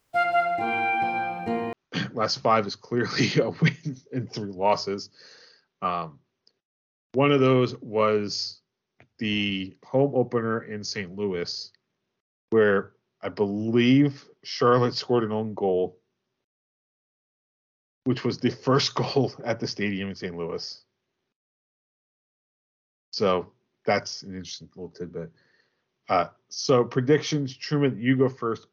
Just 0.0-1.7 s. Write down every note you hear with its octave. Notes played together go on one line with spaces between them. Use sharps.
F3 F5
F5
A#3 F4 G5
F3
A#3 F4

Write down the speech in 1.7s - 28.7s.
last five is clearly a win and three losses. Um, one of those was the home opener in St. Louis, where I believe Charlotte scored an own goal, which was the first goal at the stadium in St. Louis. So that's an interesting little tidbit. Uh, so predictions, Truman, you go first.